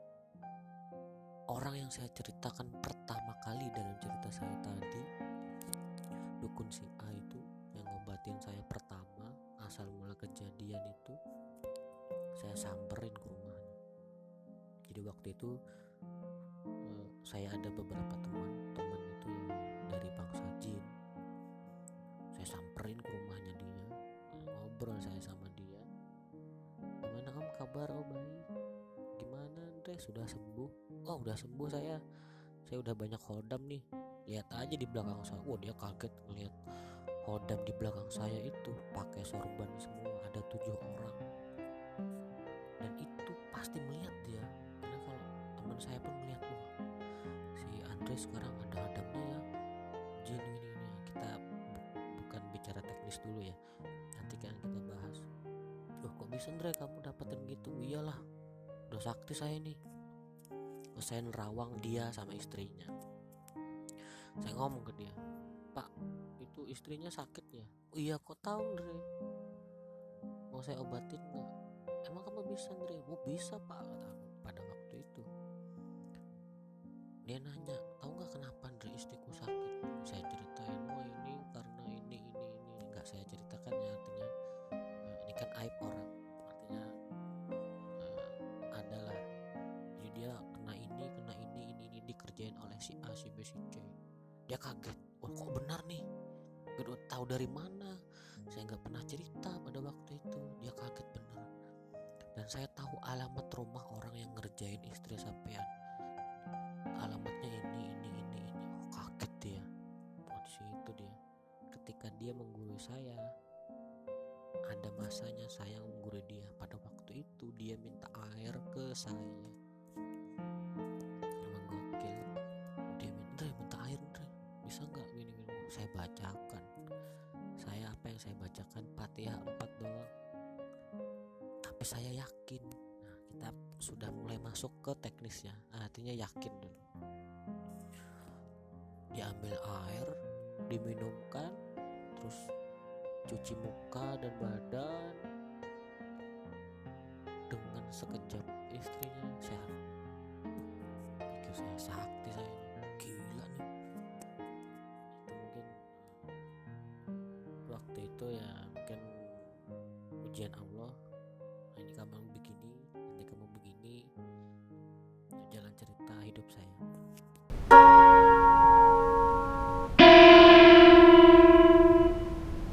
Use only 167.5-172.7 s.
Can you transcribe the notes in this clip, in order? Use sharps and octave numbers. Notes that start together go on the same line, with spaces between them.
C#4 A#4
E4 F4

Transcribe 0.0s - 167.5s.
Orang yang saya ceritakan pertama kali dalam cerita saya tadi dukun si A itu yang ngobatin saya pertama asal mula kejadian itu saya samperin ke rumahnya. Jadi waktu itu eh, saya ada beberapa teman-teman itu yang samperin ke rumahnya dia. Ngobrol saya sama dia. Gimana kamu kabar? Oh baik. Teh sudah sembuh? Oh udah sembuh saya. Saya udah banyak hodam nih. Lihat aja di belakang saya. Oh dia kaget ngeliat hodam di belakang saya itu. Pakai sorban semua ada tujuh orang. Dan itu pasti melihat dia. Karena kalau teman saya pun melihat wah si Andre sekarang ada hodamnya ya. Jin ini kita bukan bicara teknis dulu ya. Nanti kan kita bahas. Wah kok bisa Andre? Kamu dapetin gitu? Iyalah udah sakti saya nih saya nerawang dia sama istrinya. Saya ngomong ke dia pak itu istrinya sakit ya? Oh iya kok tahu Andre? Mau saya obatin nggak? Emang kamu bisa Andre? Oh bisa pak kata pada waktu itu dia nanya tahu nggak kenapa Andre istriku sakit saya ceritain wah ini karena ini ini ini nggak saya ceritakan ya artinya eh, ini kan aib orang dikerjain oleh si A, si B, si C. Dia kaget, wah kok benar nih? Gak tahu dari mana? Saya nggak pernah cerita pada waktu itu. Dia kaget benar. Dan saya tahu alamat rumah orang yang ngerjain istri sampean. Alamatnya ini, ini, ini, ini. Oh kaget dia. Di situ dia. Ketika dia menggurui saya, ada masanya saya menggurui dia. Pada waktu itu dia minta air ke saya saya bacakan saya apa yang saya bacakan Fatihah 4 doang tapi saya yakin kita sudah mulai masuk ke teknisnya. Artinya yakin dulu. Diambil air diminumkan terus cuci muka dan badan dengan sekejap istrinya sehat pikir saya sakti saya gila nih. Itu mungkin waktu itu ya mungkin ujian Allah hidup saya.